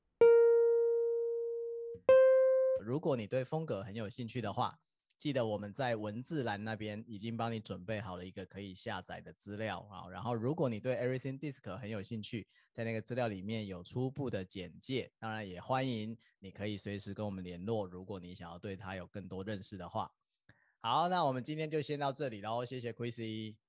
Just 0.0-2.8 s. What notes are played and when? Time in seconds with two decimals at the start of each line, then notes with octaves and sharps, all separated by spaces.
0.21 A#4
2.09 C5